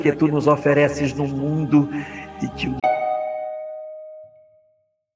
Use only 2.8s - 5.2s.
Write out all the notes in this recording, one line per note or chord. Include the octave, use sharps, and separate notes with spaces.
D#5 F#5